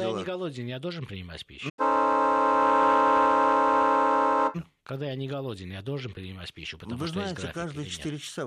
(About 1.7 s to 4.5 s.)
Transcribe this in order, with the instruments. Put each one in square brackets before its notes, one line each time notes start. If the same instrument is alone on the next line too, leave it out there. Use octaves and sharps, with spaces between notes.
[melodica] C#4 D#4 A4 C5